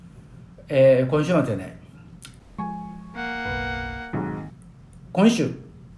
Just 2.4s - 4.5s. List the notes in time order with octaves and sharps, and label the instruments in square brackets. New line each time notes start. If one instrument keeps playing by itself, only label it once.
[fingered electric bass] F3 G#3 [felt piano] G#5 C#6
[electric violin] A#3 F#5
[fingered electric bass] F#1 B1 [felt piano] B4
[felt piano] B1 G#2 [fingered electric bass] D#3 A#3 C4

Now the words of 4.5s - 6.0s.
今週、